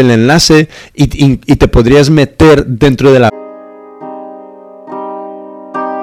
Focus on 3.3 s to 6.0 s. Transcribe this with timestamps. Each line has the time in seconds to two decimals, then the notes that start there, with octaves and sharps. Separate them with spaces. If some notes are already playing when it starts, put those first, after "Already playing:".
Already playing: G3 C4 D#4 G#4
4.00 G3 C4 D#4
4.87 G3 C4 D#4
5.74 G3 C4 D#4 G4